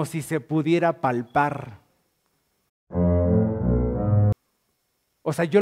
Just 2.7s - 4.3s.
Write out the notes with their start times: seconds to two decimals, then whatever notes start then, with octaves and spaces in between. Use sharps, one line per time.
2.90 F2
3.28 A2
3.60 B1
3.95 G#2